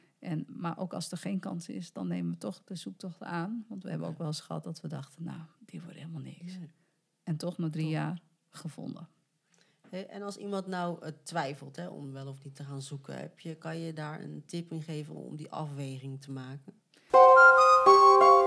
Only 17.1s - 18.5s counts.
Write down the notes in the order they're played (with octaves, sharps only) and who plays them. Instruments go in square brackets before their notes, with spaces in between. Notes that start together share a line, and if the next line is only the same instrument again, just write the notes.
[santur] C5 G5 [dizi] F#5
[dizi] F6
D#6
[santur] G4 [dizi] C#6
[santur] F5 [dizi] C#6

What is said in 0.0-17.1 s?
En, maar ook als er geen kans is, dan nemen we toch de zoektocht aan. Want we hebben ook wel eens gehad dat we dachten, nou, die wordt helemaal niks. Nee. En toch na drie Toch. jaar gevonden. En als iemand nou eh, twijfelt hè, om wel of niet te gaan zoeken, heb je, kan je daar een tip in geven om die afweging te maken?